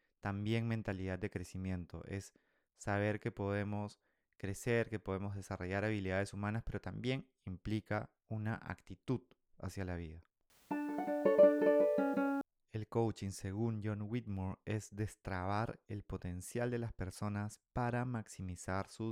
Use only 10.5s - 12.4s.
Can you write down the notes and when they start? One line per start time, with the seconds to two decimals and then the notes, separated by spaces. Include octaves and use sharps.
10.71 D4 A5
10.89 A4
10.98 F#5
11.07 D4
11.25 A4 C#5
11.38 D4 D5
11.61 A4 D5
11.80 B4
11.98 C#4
12.17 C#4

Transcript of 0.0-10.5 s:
también mentalidad de crecimiento, es saber que podemos crecer, que podemos desarrollar habilidades humanas, pero también implica una actitud hacia la vida.